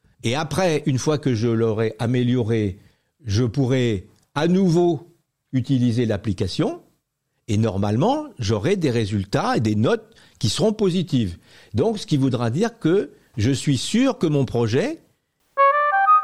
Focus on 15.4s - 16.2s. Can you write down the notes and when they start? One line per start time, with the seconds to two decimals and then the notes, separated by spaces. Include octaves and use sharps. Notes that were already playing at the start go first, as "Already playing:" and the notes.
15.58 C#5
15.72 D5
15.92 G5
16.07 D#6